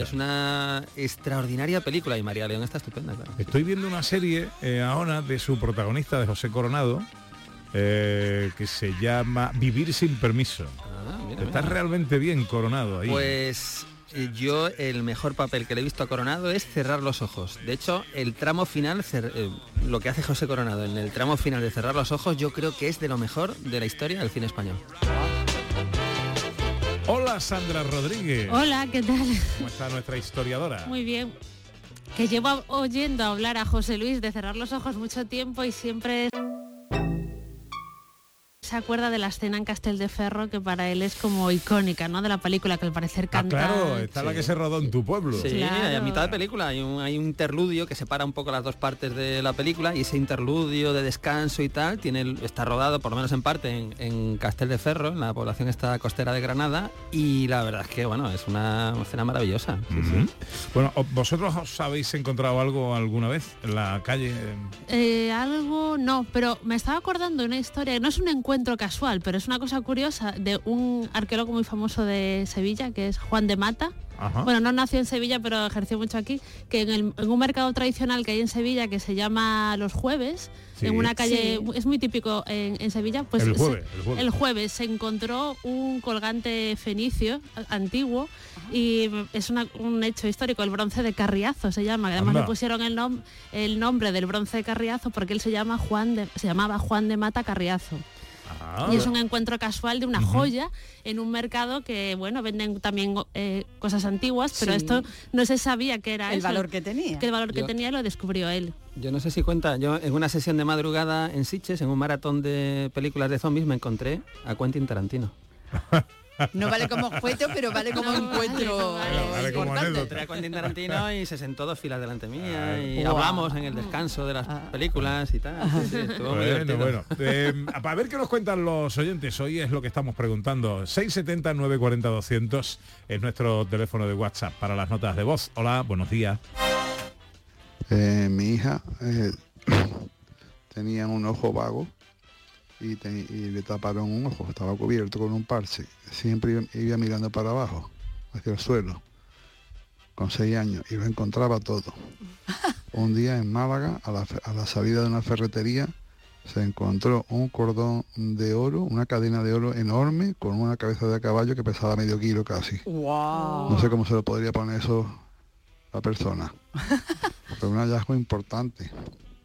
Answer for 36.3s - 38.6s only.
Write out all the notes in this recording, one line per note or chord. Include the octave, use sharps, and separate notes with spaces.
B3 D5 E5
A1 C#3 E3 G4 A#6 E7
C#6 D6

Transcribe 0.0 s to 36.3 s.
Es una extraordinaria película y María León está estupenda, claro. Estoy viendo una serie eh, ahora de su protagonista, de José Coronado, eh, que se llama Vivir sin permiso. Ah, mira, Está mira. realmente bien Coronado ahí. Pues yo el mejor papel que le he visto a Coronado es cerrar los ojos. De hecho, el tramo final, cer- eh, lo que hace José Coronado en el tramo final de cerrar los ojos, yo creo que es de lo mejor de la historia del cine español. Hola Sandra Rodríguez. Hola, ¿qué tal? ¿Cómo está nuestra historiadora? Muy bien. Que llevo oyendo hablar a José Luis de cerrar los ojos mucho tiempo y siempre